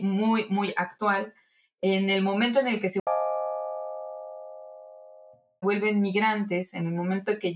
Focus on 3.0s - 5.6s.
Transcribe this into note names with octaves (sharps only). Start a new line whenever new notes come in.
C5 D#5 F5 G#5 A5 D6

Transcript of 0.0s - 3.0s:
muy, muy actual. En el momento en el que se